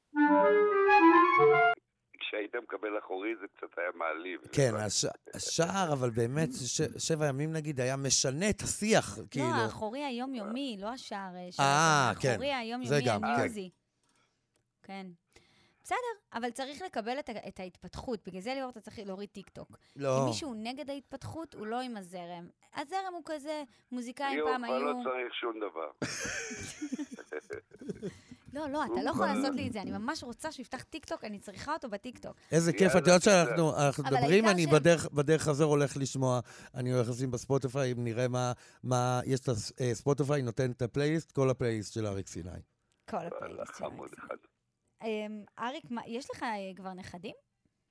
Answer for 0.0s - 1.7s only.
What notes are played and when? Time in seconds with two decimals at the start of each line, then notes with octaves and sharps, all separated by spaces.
0.16 D4
0.28 G3
0.41 G#4
0.70 G4
0.87 G#5
0.99 E4
1.11 F4
1.24 C#6
1.37 D3
1.52 F5